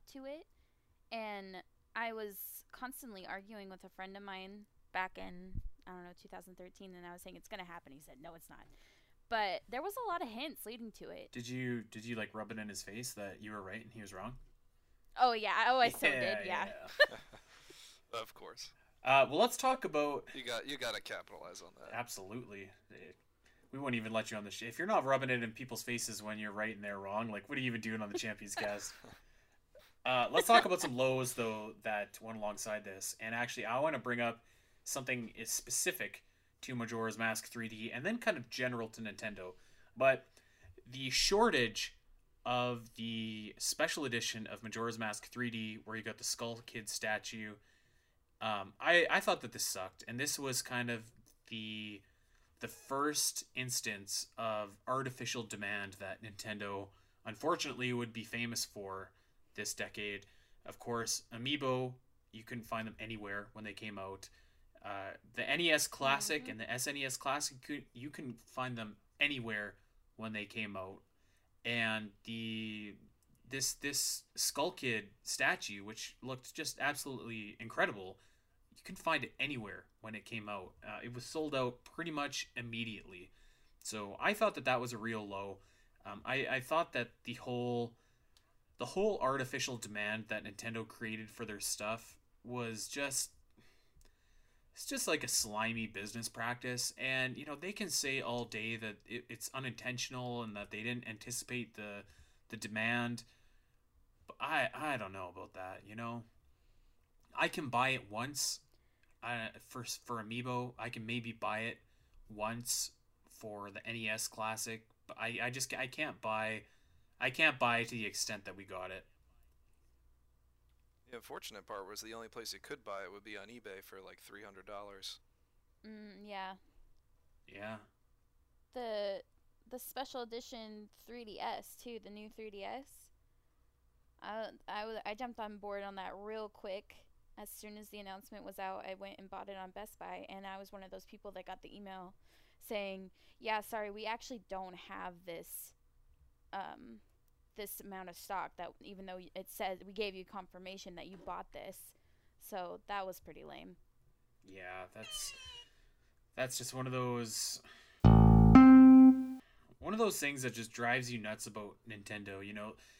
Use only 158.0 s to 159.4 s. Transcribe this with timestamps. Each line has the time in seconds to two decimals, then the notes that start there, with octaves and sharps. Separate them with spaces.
158.05 A1
158.55 C4